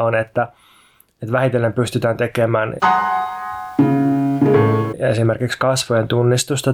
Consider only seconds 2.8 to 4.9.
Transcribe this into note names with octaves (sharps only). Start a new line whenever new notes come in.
F#5 G#5 A#5 C6 D#6 F#6
C#3
C#3 G#3
A2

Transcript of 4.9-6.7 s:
esimerkiksi kasvojen tunnistusta